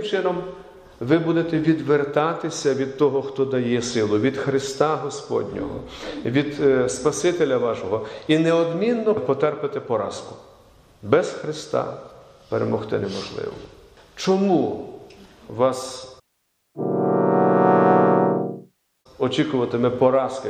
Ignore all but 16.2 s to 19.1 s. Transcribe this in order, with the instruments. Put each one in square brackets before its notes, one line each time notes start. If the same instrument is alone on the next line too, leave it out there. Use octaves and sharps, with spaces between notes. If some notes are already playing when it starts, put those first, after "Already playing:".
[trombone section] B2 D3 F#3 A#3 E4 G4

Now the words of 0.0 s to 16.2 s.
чином ви будете відвертатися від того, хто дає силу, від Христа Господнього, від е, Спасителя вашого, і неодмінно потерпите поразку. Без Христа перемогти неможливо. Чому вас